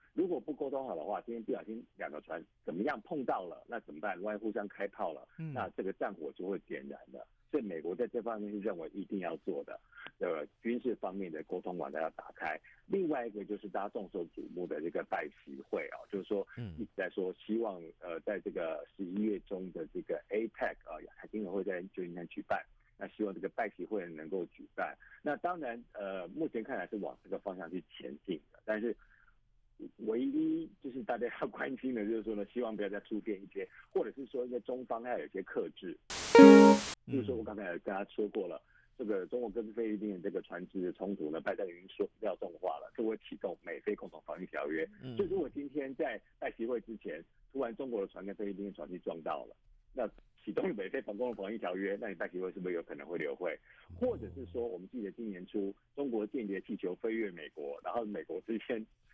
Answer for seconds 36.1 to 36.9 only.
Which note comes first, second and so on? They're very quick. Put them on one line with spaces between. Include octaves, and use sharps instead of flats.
A#4 C#4 G#3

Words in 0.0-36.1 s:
如果不沟通好的话，今天不小心两个船怎么样碰到了，那怎么办？万一互相开炮了，那这个战火就会点燃的。所以美国在这方面是认为一定要做的，呃，军事方面的沟通管道要打开。另外一个就是大家众所瞩目的这个拜习会啊，就是说 一直在说希望呃，在这个十一月中的这个 APEC 啊，亚太经合会在旧金山举办，那希望这个拜习会能够举办。那当然呃，目前看来是往这个方向去前进的，但是唯一就是大家要关心的就是说呢，希望不要再出现一些，或者是说一些中方要有些克制。